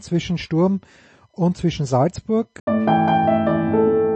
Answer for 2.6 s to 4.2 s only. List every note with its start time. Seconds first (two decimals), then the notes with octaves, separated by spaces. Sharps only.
2.67 A2 D5
2.87 E3 G5
3.08 E3 G5
3.27 A2 E5
3.47 E3 D5
3.67 A2
3.73 A4
3.87 A3